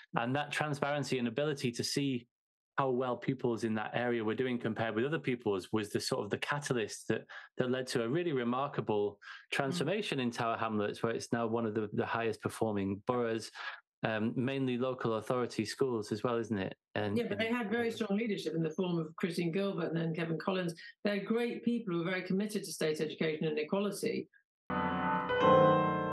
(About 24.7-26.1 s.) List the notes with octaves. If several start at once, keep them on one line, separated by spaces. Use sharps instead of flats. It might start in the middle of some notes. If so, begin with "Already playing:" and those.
Already playing: F2 D3 F#3 B3 B4
B4
G2 D#3 F#3 A3 C5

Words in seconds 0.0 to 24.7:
and that transparency and ability to see how well pupils in that area were doing compared with other pupils was the sort of the catalyst that that led to a really remarkable transformation in Tower Hamlets, where it's now one of the, the highest performing boroughs. Um, mainly local authority schools as well, isn't it? And, yeah, but they had very strong leadership in the form of Christine Gilbert and then Kevan Collins. They're great people who are very committed to state education and equality,